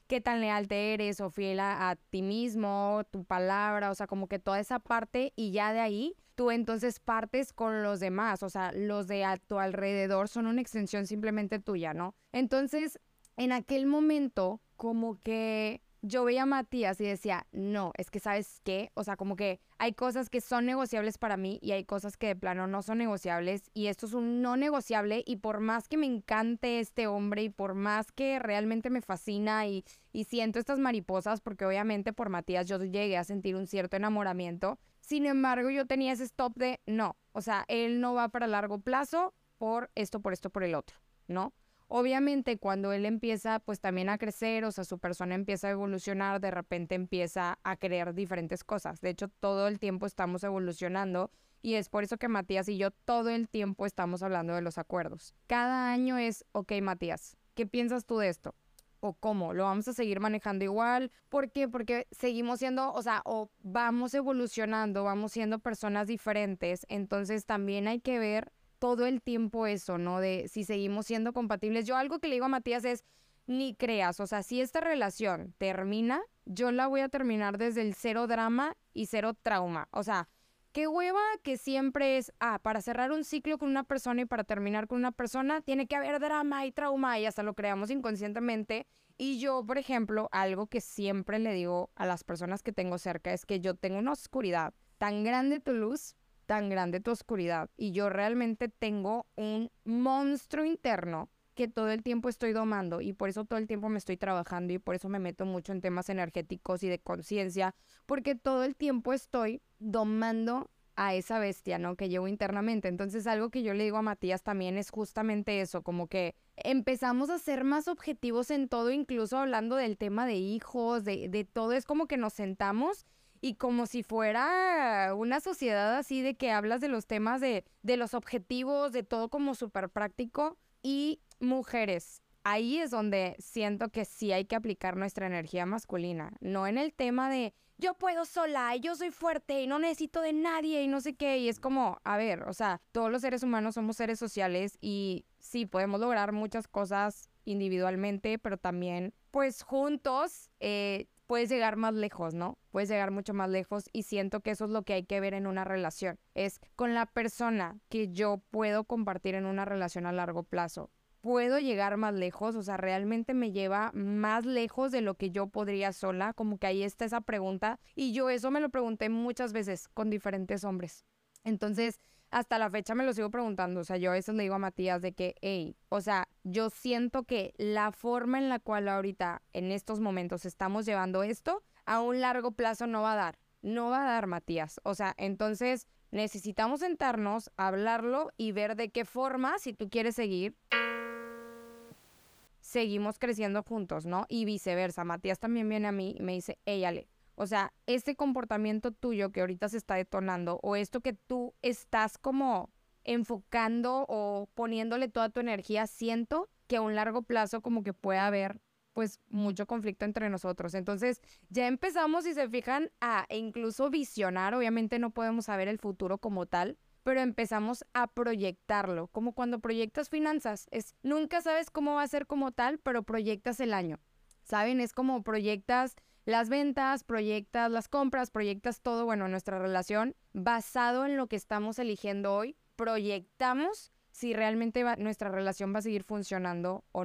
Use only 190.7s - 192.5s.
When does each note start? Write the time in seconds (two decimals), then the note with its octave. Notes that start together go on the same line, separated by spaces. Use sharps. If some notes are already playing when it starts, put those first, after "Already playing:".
190.72 A#3 B4 C#5